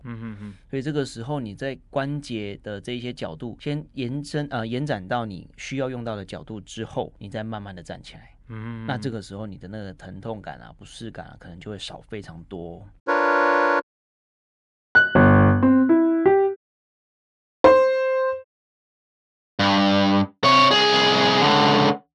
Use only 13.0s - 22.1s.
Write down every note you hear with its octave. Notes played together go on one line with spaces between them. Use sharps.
D4 F4 A#4 B4 C#5
F#6
G1
C4
E4
G4
C5
G2
C3 C#5
C2 G#4
C#2 D3